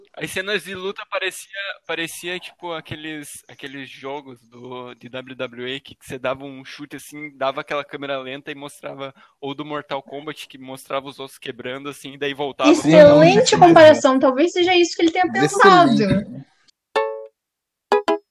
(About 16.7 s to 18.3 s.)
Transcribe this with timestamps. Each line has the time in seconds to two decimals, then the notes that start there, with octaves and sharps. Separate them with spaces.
16.96 A4 C#5
17.92 G#4 B4
18.08 E4 G#4